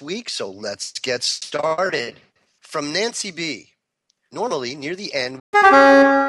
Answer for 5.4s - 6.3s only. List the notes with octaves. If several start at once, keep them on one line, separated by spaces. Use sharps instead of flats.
G#4
G4
C#4